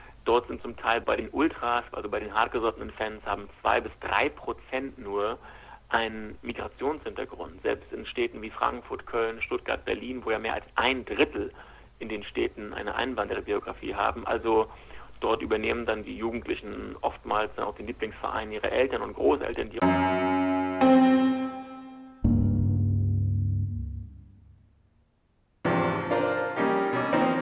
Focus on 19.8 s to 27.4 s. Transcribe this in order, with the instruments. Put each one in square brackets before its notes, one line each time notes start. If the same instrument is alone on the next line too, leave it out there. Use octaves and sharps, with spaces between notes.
[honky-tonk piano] F#2
C4
[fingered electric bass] C#2 G2 A#3
[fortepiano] E2 G#2 C3 F3 D4
D4 F4 A#4 C5
G3 A#3 C#4 D#4 G4
B2 C#4 D6
D#3 F3 A#3 C4 D#4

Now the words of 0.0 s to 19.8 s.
Dort sind zum Teil bei den Ultras, also bei den hartgesottenen Fans, haben zwei bis drei Prozent nur einen Migrationshintergrund. Selbst in Städten wie Frankfurt, Köln, Stuttgart, Berlin, wo ja mehr als ein Drittel in den Städten eine Einwandererbiografie haben. Also dort übernehmen dann die Jugendlichen oftmals dann auch den Lieblingsverein ihrer Eltern und Großeltern, die